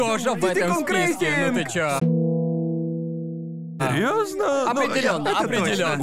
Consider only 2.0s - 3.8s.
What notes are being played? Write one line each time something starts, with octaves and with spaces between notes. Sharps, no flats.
E3 A#3